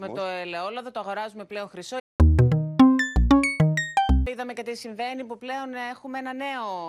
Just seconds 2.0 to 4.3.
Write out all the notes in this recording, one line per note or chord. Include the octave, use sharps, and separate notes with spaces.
D#2
B2
D#3
C4
A6
A#1
C#4
C#7
D#3
A#6
G5
C2